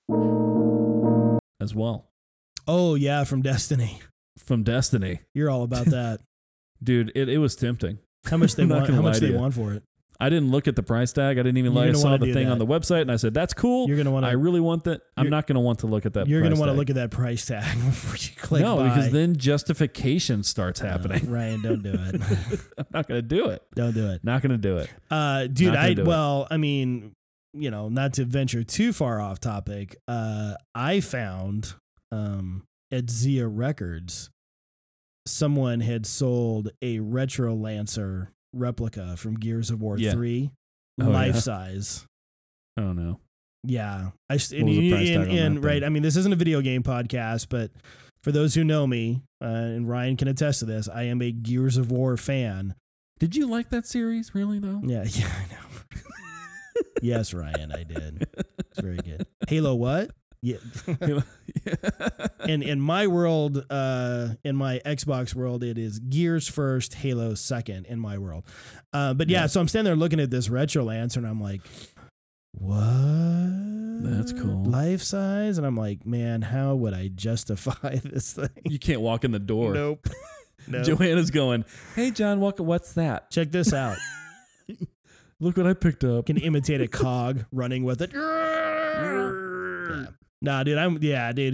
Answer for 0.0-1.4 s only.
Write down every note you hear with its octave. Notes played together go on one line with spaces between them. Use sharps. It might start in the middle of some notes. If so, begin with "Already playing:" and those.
A#2 A3 D#4 A#4
A#2 A3 D#4 A#4
A#2 A3 D#4 A#4